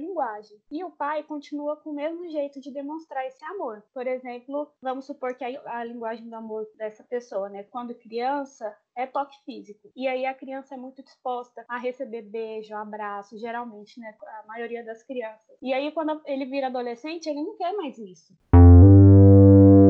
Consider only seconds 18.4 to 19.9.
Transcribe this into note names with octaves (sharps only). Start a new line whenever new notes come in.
F2
G2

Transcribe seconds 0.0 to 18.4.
linguagem. E o pai continua com o mesmo jeito de demonstrar esse amor. Por exemplo, vamos supor que a, a linguagem do amor dessa pessoa, né, quando criança, é toque físico. E aí a criança é muito disposta a receber beijo, abraço, geralmente, né? A maioria das crianças. E aí quando ele vira adolescente, ele não quer mais isso.